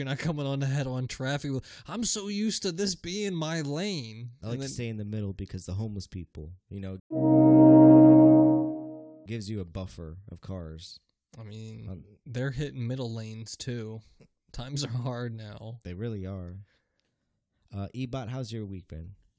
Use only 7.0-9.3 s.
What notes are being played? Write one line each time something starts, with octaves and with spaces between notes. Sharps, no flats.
C2 C3 A#3 C#4 D#4